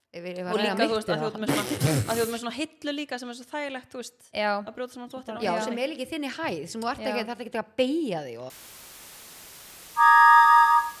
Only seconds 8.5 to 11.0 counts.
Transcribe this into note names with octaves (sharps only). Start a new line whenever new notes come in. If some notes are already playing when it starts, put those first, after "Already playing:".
A#5 D6 D#6 G#6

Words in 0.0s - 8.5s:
Og líka þú veist að ert með svona hillu líka sem er svo þægilegt þú veist já, að brjóta saman þvottina Já, Já. sem er líka þinni hæð sem þú ert ekki, er ekki að beigja þig og